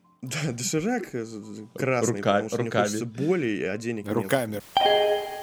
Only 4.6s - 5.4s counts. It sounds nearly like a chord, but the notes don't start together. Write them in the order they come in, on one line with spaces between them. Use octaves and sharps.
G5 D#5 G#4